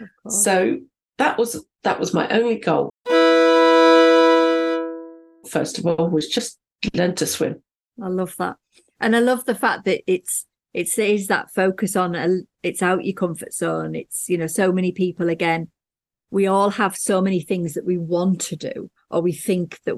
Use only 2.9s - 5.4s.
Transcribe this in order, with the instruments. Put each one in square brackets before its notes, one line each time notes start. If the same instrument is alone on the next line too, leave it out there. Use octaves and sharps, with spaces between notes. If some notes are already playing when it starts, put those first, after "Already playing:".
[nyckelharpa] E4 B4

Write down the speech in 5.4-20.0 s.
First of all, was just learn to swim. I love that. And I love the fact that it's it says that focus on a, it's out your comfort zone. It's, you know, so many people again, we all have so many things that we want to do or we think that